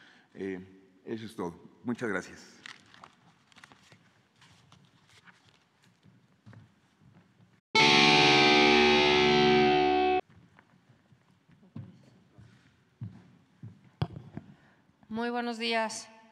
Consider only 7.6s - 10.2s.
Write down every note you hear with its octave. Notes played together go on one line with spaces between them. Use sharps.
F#4 A4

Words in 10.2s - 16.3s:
Muy buenos días